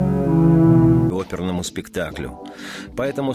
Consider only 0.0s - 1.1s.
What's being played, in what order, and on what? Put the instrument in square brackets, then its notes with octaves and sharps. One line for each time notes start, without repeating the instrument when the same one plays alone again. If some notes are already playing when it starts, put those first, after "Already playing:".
Already playing: [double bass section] C#2 C#3 F#3
E3
C#2 B2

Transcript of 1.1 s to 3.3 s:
оперному спектаклю. Поэтому